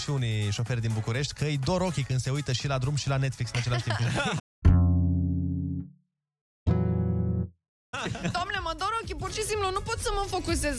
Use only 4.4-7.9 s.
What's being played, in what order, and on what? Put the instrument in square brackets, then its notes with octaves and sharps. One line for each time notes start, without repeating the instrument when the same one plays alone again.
[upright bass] F2 C#3
[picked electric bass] F2 A#2 E3 F#3